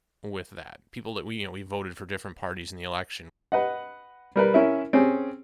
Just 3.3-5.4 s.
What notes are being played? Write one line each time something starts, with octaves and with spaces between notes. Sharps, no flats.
B4 D#5 F#5
G3 A#4 B4
C#4 E4 A#4 E5
C4 C#4 G#4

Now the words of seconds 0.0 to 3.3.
with that. People that we, you know, we voted for different parties in the election.